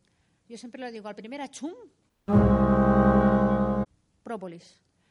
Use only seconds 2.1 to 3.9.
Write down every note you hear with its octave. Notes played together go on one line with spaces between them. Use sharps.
C2 G#3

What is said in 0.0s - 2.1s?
Yo siempre lo digo, al primer achum,